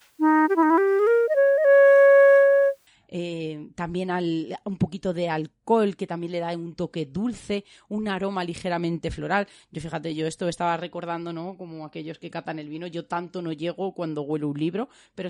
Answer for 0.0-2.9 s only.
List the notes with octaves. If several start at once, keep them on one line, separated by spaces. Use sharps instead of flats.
D#4
G4
E4
D#4
E4
G4
G#4
A#4
D#5
C#5
D#5
C#5